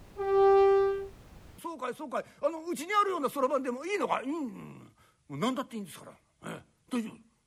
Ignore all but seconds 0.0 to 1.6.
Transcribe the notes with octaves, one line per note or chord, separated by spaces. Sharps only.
G4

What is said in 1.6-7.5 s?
そうかいそうかい。あのうちにあるようなそろばんでもいいのか？いうん。何だっていいんですから、ええ、大丈夫。